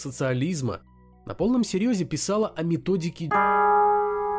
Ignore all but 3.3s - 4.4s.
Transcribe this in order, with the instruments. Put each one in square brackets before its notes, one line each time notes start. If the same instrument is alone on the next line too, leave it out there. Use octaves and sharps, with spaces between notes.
[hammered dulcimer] G3 G#4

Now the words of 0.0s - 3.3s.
социализма, на полном серьезе писала о методике